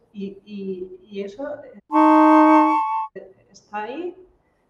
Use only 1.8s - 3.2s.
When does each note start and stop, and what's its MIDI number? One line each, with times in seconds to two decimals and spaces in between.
1.92 2.74 63
1.92 3.04 81
1.92 3.04 84
1.92 3.04 85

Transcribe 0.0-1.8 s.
Y, eso